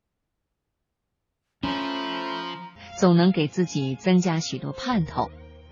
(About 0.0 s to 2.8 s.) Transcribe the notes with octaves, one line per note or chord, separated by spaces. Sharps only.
F3 A3 C#4 C5 A#5 B5